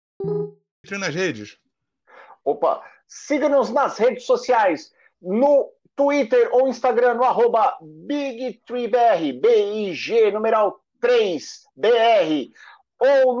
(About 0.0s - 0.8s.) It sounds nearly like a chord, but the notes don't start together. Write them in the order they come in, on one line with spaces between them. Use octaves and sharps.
G4 E3 G#4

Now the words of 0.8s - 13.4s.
Tree nas redes, Opa, siga-nos nas redes sociais, no Twitter ou Instagram no arroba BigTreeBR, B-I-G, numeral 3BR, ou